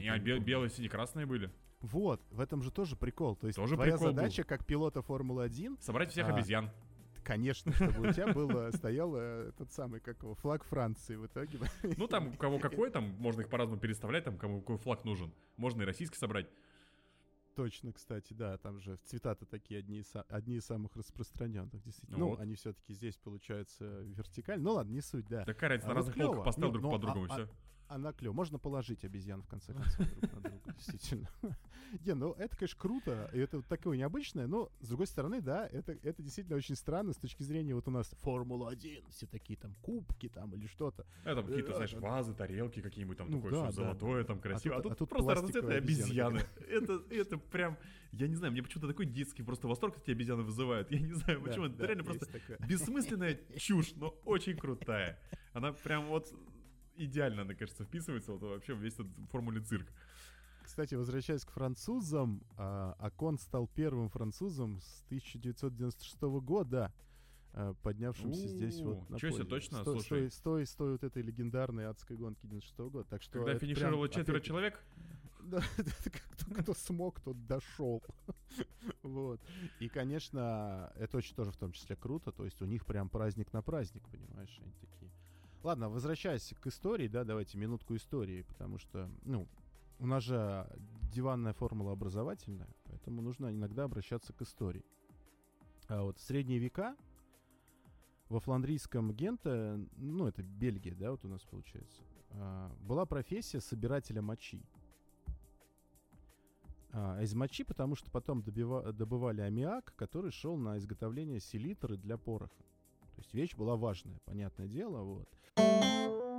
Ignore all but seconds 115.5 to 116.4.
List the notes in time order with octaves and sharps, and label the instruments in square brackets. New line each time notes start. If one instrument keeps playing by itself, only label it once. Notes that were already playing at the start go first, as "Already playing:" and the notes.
[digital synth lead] G3 [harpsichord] A3
[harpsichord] C4
[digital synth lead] A3
B3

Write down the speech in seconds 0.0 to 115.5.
Не, бел, белые, синие, красные были. Вот, в этом же тоже прикол. То есть тоже твоя задача, был. как пилота Формулы-1... Собрать всех а, обезьян. Конечно, чтобы у тебя было, стоял этот самый, как его, флаг Франции в итоге. Ну, там, у кого какой, там, можно их по-разному переставлять, там, кому какой флаг нужен. Можно и российский собрать. Точно, кстати, да, там же цвета-то такие одни из, одни из самых распространенных, действительно. Ну, ну вот. они все-таки здесь, получается, вертикально. Ну ладно, не суть, да. Такая разница, а на разных полках поставил друг ну, по другому, а, все. Она клево. Можно положить обезьян, в конце концов, друг на друга, действительно. Не, ну это, конечно, круто, и это вот такое необычное, но, с другой стороны, да, это, это действительно очень странно с точки зрения, вот у нас Формула-1, все такие там кубки там или что-то. Это какие-то, знаешь, э, вазы, тарелки какие-нибудь там Ну такое да, все да. золотое, там красиво. А тут- тут, а тут просто разноцветные обезьяны. Это, это прям, я не знаю, мне почему-то такой детский просто восторг эти обезьяны вызывают. Я не знаю, почему. Это реально просто бессмысленная чушь, но очень крутая. Она прям вот идеально, мне кажется, вписывается вот вообще весь этот формуле цирк. Кстати, возвращаясь к французам, Акон стал первым французом с 1996 года, а, поднявшимся здесь вот на себе, подиум. точно? С той- Слушай. с той- С той, с той вот этой легендарной адской гонки 96 года. Так что Когда финишировало прям, четверо опять- человек, Да, кто смог, тот дошел. Вот. И, конечно, это очень тоже в том числе круто. То есть у них прям праздник на праздник, понимаешь? Они такие. Ладно, возвращаясь к истории, да, давайте минутку истории, потому что, ну, у нас же диванная формула образовательная, поэтому нужно иногда обращаться к истории. А вот в средние века во фландрийском Генте, ну, это Бельгия, да, вот у нас получается, а, была профессия собирателя мочи. А, из мочи, потому что потом добива- добывали аммиак, который шел на изготовление селитры для пороха. То есть вещь была важная, понятное дело, вот.